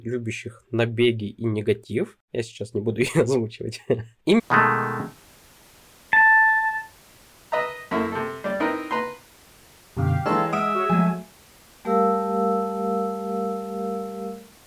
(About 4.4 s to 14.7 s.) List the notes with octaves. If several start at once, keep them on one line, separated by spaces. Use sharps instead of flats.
B2 D#3 G#3 A3
A5
B4 D#5 E5 A#5
F#2 A3 A#3 E4
C3 A4
G3 D5
C4 D#4 E4 A#4 B4
B4 A#5 C6
F#2 B2 D3 G4 F5
E3 G#3 A4 C#5 A#5 C6
G#3 E5 F#5 D#6 F6 D7
F#4 G#4 C#5
F3 F#3 G#3 A3 G#5
G3 A3 G4 A#4 F5 E6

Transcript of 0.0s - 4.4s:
любящих набеги и негатив, я сейчас не буду ее озвучивать. Им